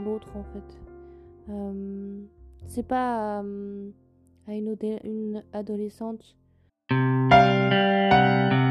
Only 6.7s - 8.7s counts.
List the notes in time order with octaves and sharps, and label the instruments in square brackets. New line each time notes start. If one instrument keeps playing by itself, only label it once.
[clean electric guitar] C3
[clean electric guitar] G3 [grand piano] F5
[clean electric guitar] G3
[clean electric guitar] C3 [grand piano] F#5
[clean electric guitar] C3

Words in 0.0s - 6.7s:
l'autre en fait. C'est pas euh, à une, une adolescente